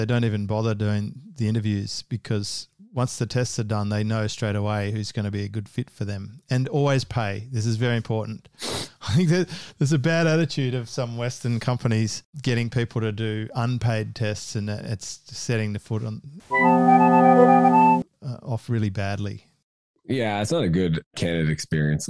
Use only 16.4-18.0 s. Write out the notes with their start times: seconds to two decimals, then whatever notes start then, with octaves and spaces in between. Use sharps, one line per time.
16.52 C3 F3 B3 B5
16.63 A5
16.87 G5
16.99 A5
17.11 A5
17.23 G5
17.35 B4
17.47 G5
17.63 G5
17.71 A5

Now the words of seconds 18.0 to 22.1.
uh, off really badly. Yeah, it's not a good candidate experience.